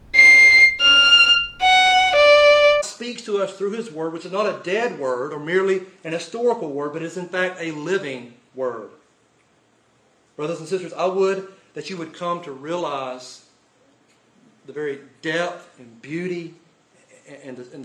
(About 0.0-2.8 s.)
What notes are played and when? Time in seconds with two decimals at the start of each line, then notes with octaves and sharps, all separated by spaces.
0.16 C7
0.81 F6
1.62 F#5
2.16 D5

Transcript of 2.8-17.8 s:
speaks to us through His Word, which is not a dead word or merely an historical word, but is in fact a living word. Brothers and sisters, I would that you would come to realize the very depth and beauty and the, and